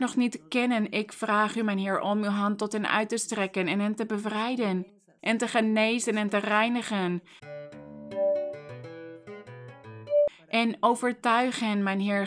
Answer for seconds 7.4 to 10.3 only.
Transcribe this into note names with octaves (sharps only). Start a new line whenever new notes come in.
D3
D2
G3
F#4
D3
B2
E3
G#3
B2
C#4
A2
D5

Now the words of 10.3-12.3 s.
en overtuigen, mijn Heer.